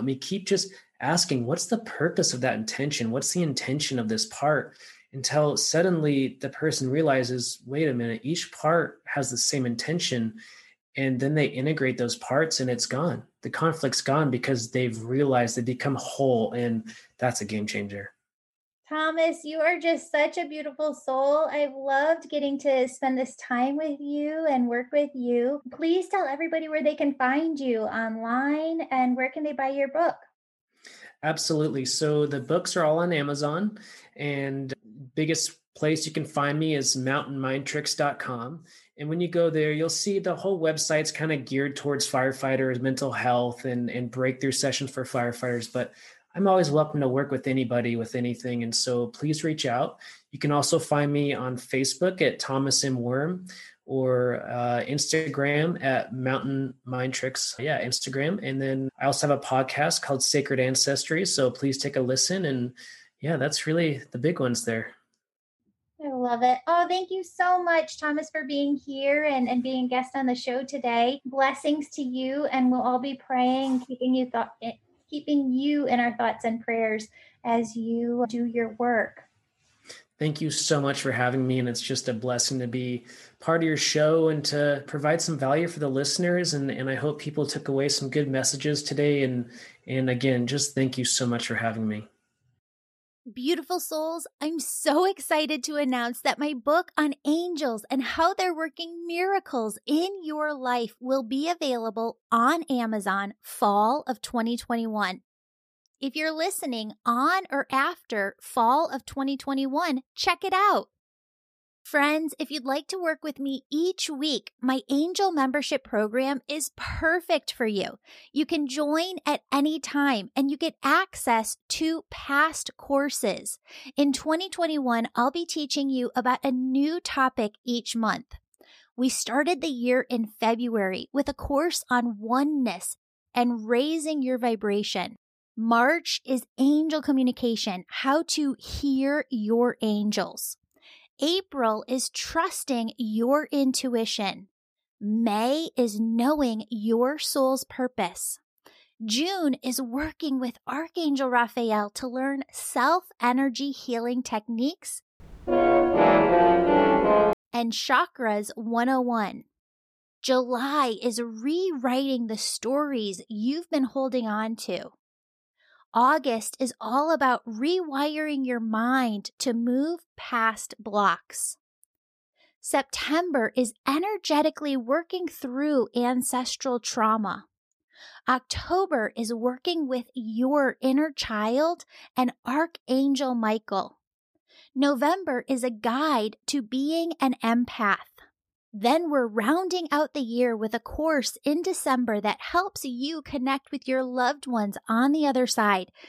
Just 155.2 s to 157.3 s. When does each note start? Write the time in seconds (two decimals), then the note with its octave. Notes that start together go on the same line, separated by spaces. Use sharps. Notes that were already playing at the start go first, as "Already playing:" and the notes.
155.48 C#3 B3 D#4 F4 C#5
155.94 C3 E3 F#3 G#3 A#3 D4
156.27 F#2 F3
156.66 E3 G3 C#4 D4 A4 B4
157.02 F3 G#3 A3